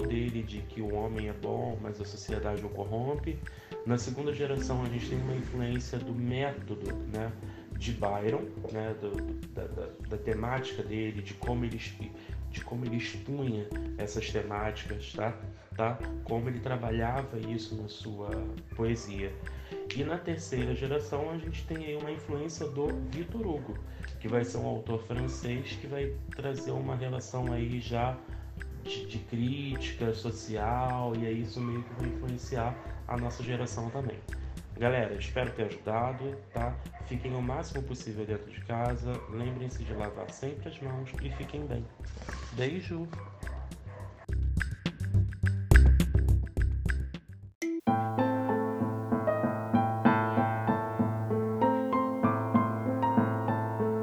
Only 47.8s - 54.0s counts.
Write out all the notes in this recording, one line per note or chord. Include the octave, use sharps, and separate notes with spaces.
A2 G5
C4 A5
A3 A5
A2
A2
D#5
A2
A2 G5
A2 A5
A2 G5
A2 A5
A2
A3
C4 A#5
C4 C6
A2 D6
A2 C6
C4
A#5
A2
A2 A5
A3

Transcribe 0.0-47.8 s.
dele de que o homem é bom, mas a sociedade o corrompe. Na segunda geração, a gente tem uma influência do método, né? de Byron, né, do, da, da, da, temática dele, de como ele, de como ele expunha essas temáticas, tá? tá? Como ele trabalhava isso na sua poesia. E na terceira geração a gente tem aí uma influência do Victor Hugo, que vai ser um autor francês que vai trazer uma relação aí já de, de crítica social e aí isso meio que vai influenciar a nossa geração também. Galera, espero ter ajudado, tá? Fiquem o máximo possível dentro de casa, lembrem-se de lavar sempre as mãos e fiquem bem. Beijo!